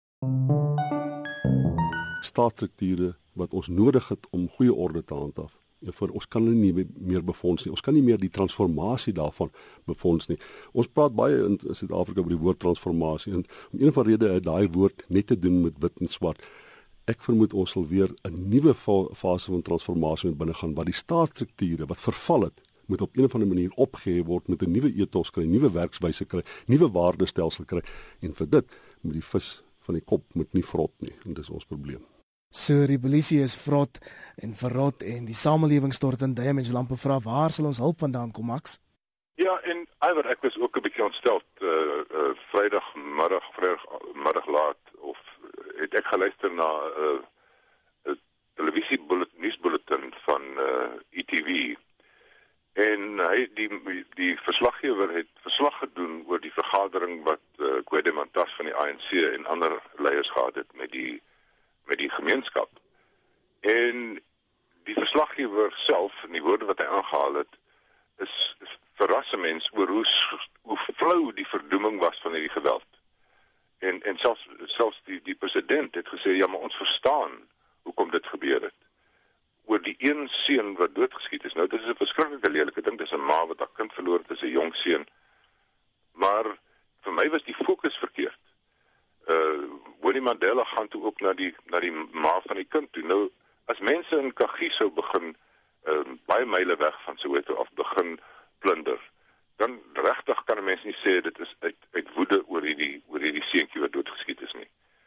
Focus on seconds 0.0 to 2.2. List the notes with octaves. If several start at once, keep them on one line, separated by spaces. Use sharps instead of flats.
C3
D3
F#5
D4
G#6
C2
E2
A#5
F#6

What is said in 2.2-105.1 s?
staatsstrukture wat ons nodig het om goeie orde te handhaaf vir ons kan nie meer befonds nie. Ons kan nie meer die transformasie daarvan befonds nie. Ons praat baie in Suid-Afrika oor die woord transformasie en om een van rede het daai woord net te doen met wit en swart. Ek vermoed ons sal weer 'n nuwe fase van transformasie moet binne gaan wat die staatsstrukture wat verval het moet op 'n of ander manier opgehef word met 'n nuwe ethos kry, nuwe werkswyse kry, nuwe waardestelsel kry en vir dit moet die vis van die kop moet nie vrot nie en dis ons probleem. So die polisie is vrot en verrot en die samelewing stort in duie mense lampe vra waar sal ons hulp vandaan kom Max? Ja, en iwer ek was ook 'n bietjie ontstel uh uh Vrydagmiddag, Vrydagmiddag laat of het ek geluister na 'n uh, uh, televisie bulletin nuusbulletin van uh ETV en hy die die verslaggewer het verslag gedoen oor die vergadering wat uh, Guedemantas van die ANC en ander leiers gehad het met die met die gemeenskap. En die verslaggewer self en die woorde wat hy aangehaal het is, is verrasse mens oor hoe hoe flou die verdoeming was van hierdie geweld. En en selfs selfs die die president het gesê ja, maar ons verstaan hoekom dit gebeur het oor die een seun wat doodgeskiet is. Nou dit is 'n verskriklike lelike ding. Dis 'n ma wat haar kind verloor het, 'n jong seun. Maar vir my was die fokus verkeerd. Uh Winnie Mandela gaan toe ook na die na die ma van die kind toe. Nou as mense in Kagiso begin ehm uh, baie myle weg van Soweto af begin plunder, dan regtig kan 'n mens nie sê dit is uit uit woede oor hierdie oor hierdie seentjie wat doodgeskiet is nie.